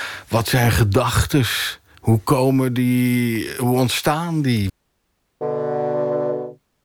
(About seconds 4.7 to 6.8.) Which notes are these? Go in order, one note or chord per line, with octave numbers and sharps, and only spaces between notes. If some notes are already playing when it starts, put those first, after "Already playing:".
B2 D3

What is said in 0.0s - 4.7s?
Wat zijn gedachten? Hoe komen die... Hoe ontstaan die?